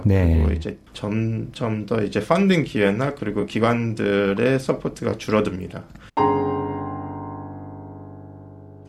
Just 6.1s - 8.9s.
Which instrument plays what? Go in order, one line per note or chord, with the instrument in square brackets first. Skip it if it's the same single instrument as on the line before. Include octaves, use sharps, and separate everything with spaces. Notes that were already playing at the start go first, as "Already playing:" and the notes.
[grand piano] G1 C#3 G#4 G5 A#5 C6